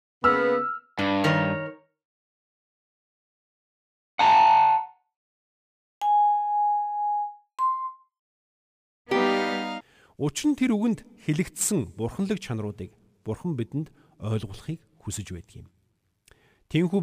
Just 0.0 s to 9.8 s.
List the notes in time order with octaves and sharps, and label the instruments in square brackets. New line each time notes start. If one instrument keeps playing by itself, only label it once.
[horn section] C#3 A#3 B3 [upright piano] E6 F6
[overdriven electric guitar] G2 [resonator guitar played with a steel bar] D4
[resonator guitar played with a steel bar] D#3 A#4 C#5
[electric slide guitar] F#5 A5 A#5
[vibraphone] G#5
C6
[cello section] G3 B3 [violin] D#4 F5 [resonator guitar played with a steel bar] G4